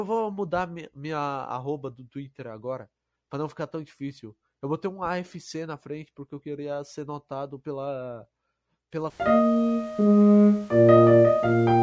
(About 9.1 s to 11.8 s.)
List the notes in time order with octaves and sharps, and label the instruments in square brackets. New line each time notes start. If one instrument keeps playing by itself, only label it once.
[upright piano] F5
[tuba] A#3 [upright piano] D#5
[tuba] G#3
[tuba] A#2 [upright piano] D5
[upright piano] D#5
D5
D#5
[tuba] A#2 [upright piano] F5
[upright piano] G5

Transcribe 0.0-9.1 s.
vou mudar minha, minha arroba do Twitter agora, para não ficar tão difícil. Eu vou ter um AFC na frente porque eu queria ser notado pela, pela